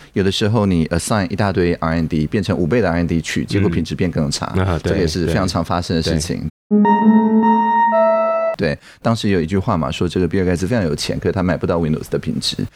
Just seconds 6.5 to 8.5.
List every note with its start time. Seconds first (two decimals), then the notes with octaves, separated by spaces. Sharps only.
6.71 G#3
6.85 A#5
7.02 A3
7.43 A#5
7.92 E5